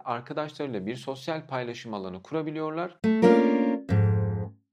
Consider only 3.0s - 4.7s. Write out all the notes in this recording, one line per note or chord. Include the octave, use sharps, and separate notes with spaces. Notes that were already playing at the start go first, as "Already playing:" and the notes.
A3
A#3 C#4 D4 F4 A#4
F2 G#2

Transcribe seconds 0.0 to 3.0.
Arkadaşlarıyla bir sosyal paylaşım alanı kurabiliyorlar.